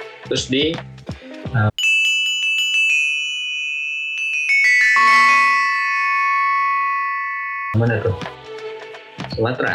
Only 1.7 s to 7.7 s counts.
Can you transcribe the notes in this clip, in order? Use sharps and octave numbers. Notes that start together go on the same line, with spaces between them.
F#7
E7
F#7
F#7
E7
F#7
E7
D#7
E7
D#7
C#7
B6
A6
C#6
C#7
B6
D#7